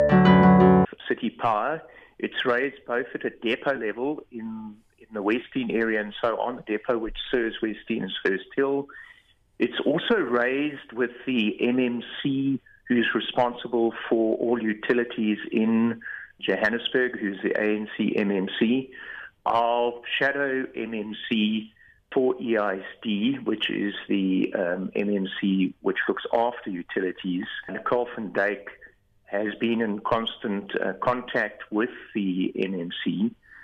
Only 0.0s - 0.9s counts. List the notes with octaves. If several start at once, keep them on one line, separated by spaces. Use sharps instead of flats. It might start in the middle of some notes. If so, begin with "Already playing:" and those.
Already playing: D2 D5
D3 F#3
F#2 B4
F#3
F#2